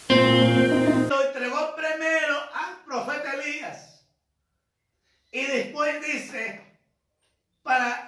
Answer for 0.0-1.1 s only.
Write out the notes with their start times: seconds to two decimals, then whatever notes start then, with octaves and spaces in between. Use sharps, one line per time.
0.10 A#2 C4
0.26 A#2
0.41 A#2
0.56 A#2
0.72 D#4
0.87 D#4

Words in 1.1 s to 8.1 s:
lo entregó primero al profeta Elías. Y después dice, para